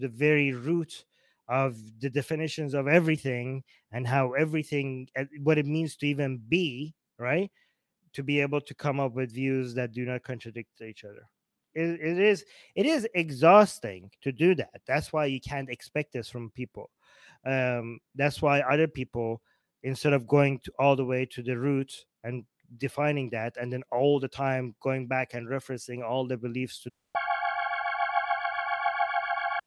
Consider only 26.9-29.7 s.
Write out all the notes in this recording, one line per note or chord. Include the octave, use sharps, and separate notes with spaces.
F5 G5 G#5 C#6